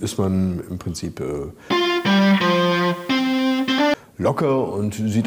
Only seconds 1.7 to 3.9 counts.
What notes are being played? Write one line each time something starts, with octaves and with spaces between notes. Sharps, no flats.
F4
G3
F3
C4
C4
D4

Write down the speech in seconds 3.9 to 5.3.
locker und sieht